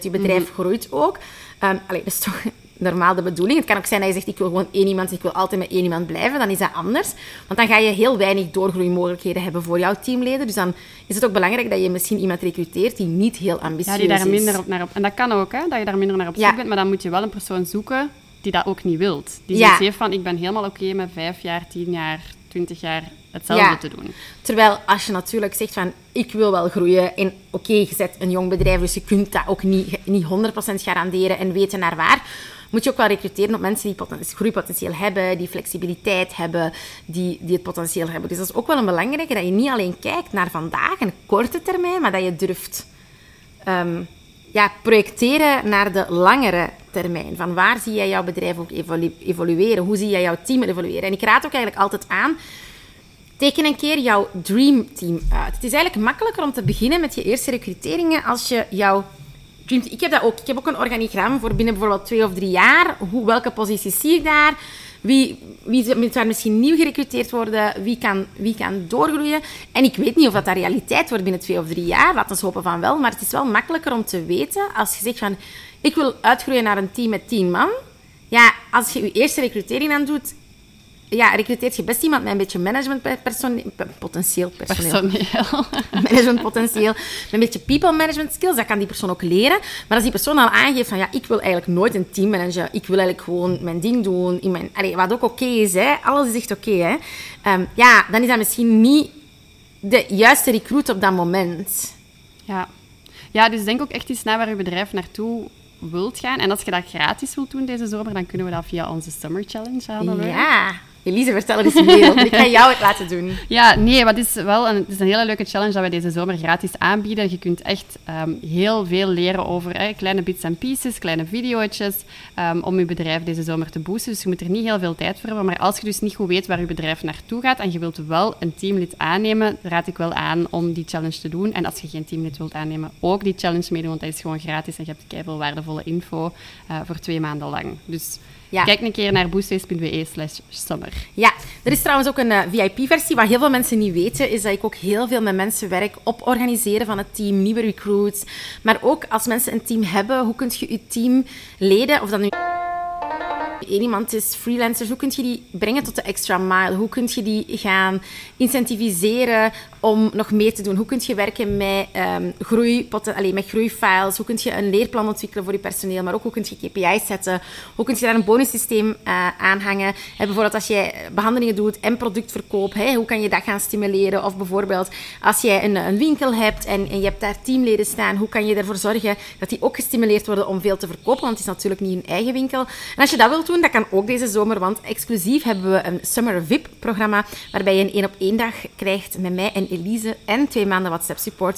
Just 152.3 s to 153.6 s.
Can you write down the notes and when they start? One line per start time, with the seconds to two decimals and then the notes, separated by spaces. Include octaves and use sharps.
152.33 F4
153.02 D4
153.10 D#4
153.20 F4
153.30 D4
153.40 D#4